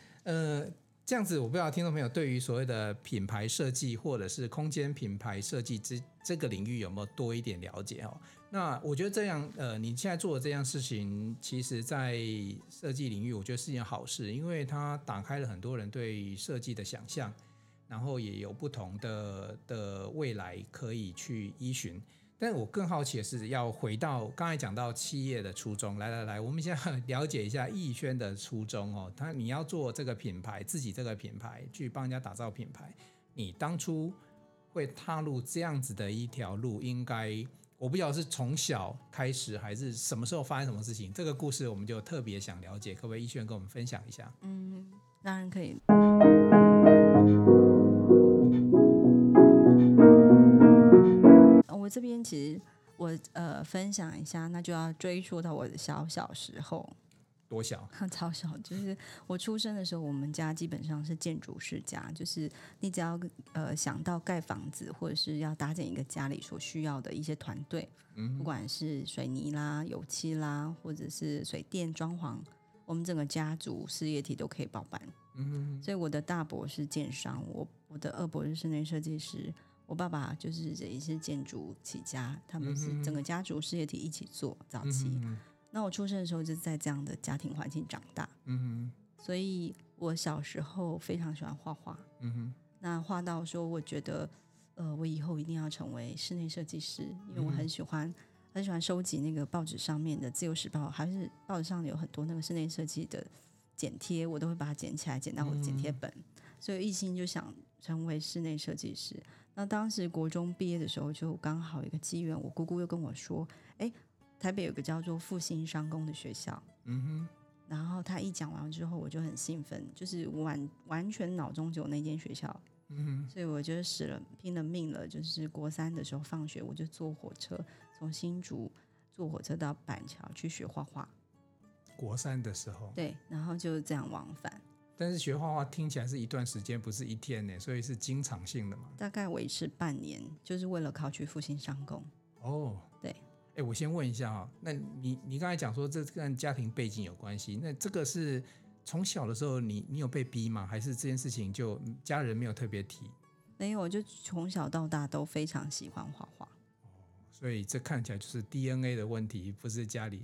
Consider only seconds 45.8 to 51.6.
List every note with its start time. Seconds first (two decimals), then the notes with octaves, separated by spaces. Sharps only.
45.89 G#3
46.20 D#4 A#4 D#5
46.52 G#3
46.83 D#4 A#4 D#5
47.15 G#2
47.46 F#3 B3 F#4 A#4
47.77 G#2
48.09 F#3 B3 F#4 A#4
48.41 B2
48.72 F#3 C#4 E4 G#4
49.04 B2
49.35 F#3 C#4 E4 G#4
49.65 B2
49.98 A#3 D#4 A#4
50.30 B2
50.60 A#3 D#4 A#4
50.92 F#3
51.23 A#3 C#4 E4 B4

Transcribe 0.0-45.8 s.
呃。这样子，我不知道听众朋友对于所谓的品牌设计或者是空间品牌设计这这个领域有没有多一点了解哦？那我觉得这样，呃，你现在做的这样事情，其实在设计领域，我觉得是件好事，因为它打开了很多人对设计的想象，然后也有不同的的未来可以去依循。但我更好奇的是，要回到刚才讲到企业的初衷。来来来，我们先了解一下逸轩的初衷哦。他你要做这个品牌，自己这个品牌去帮人家打造品牌，你当初会踏入这样子的一条路，应该我不知道是从小开始，还是什么时候发生什么事情？这个故事我们就特别想了解，可不可以逸轩跟我们分享一下？嗯，当然可以。